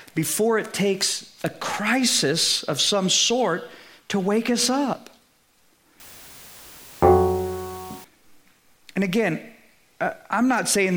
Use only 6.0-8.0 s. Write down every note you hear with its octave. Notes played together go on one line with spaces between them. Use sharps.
F2 F#3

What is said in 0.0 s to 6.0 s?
before it takes a crisis of some sort to wake us up.